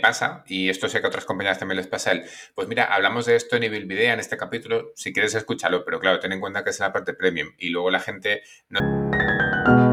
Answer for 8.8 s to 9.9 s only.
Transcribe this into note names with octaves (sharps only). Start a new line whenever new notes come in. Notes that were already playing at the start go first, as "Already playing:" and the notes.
Already playing: C#2 C#3 F3 G#3 G#6 A6
A#6
A6
G#6
G6
F#6
B2 G#3 B3 F6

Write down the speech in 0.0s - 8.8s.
pasa, y esto sé que a otras compañías también les pasa, el, pues mira, hablamos de esto en Video en este capítulo, si quieres escúchalo, pero claro, ten en cuenta que es la parte premium y luego la gente, no